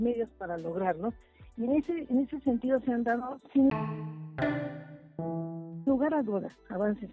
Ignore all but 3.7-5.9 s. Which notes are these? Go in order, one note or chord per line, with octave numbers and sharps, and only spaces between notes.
D#3 A3
C3 D4
E3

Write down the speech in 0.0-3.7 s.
medios para lograrlo, Y en ese, en ese sentido se han dado, sin